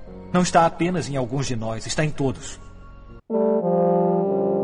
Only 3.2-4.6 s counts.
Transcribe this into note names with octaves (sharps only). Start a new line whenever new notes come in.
G3 A3
F3 G3
F#2 D3 F3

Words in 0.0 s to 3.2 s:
Não está apenas em alguns de nós, está em todos.